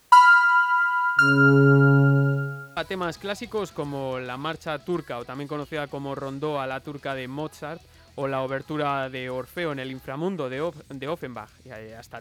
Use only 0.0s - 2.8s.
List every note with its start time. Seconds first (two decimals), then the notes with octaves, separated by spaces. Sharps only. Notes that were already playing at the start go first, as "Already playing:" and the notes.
0.12 B5 F6
1.19 C#3 F6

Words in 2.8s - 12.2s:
a temas clásicos como la marcha turca o también conocida como rondó a la turca de Mozart o la obertura de Orfeo en el inframundo de, Offenbach y hasta